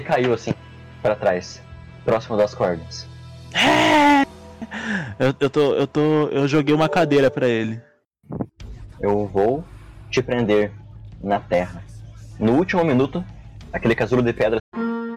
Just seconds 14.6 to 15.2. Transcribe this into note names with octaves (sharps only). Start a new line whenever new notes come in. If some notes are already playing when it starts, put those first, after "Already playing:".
A#3